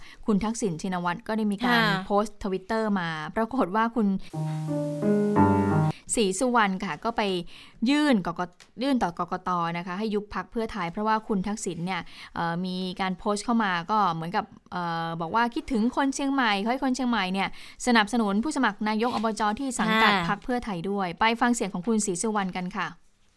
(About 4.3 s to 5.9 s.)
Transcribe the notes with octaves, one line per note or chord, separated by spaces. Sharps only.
D#3
D4
G#3
G2
D#3